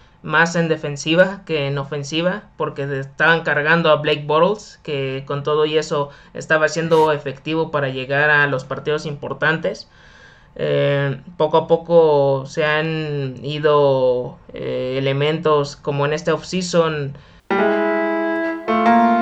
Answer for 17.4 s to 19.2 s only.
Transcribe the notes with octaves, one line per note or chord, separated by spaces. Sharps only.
G3
G#3 E4
A3 F4
A#3